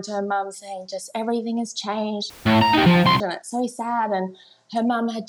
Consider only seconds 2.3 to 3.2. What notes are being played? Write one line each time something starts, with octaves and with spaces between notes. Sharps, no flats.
A2
A#5
D#4 G4
F3
C2 C6